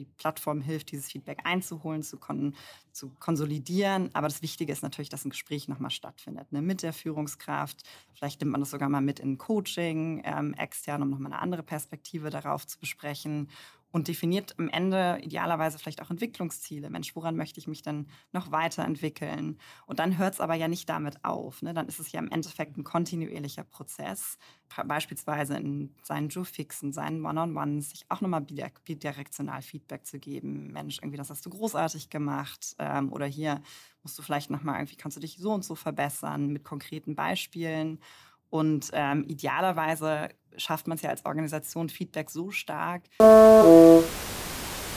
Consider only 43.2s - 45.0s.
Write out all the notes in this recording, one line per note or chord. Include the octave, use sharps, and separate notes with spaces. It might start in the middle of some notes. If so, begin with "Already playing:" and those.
Already playing: A3
E3